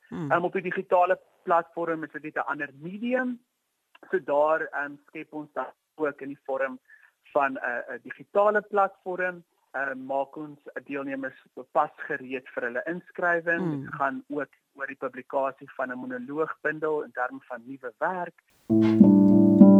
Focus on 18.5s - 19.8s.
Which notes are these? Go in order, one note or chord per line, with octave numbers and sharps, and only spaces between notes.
A2
G3 D4
A2
G3 D4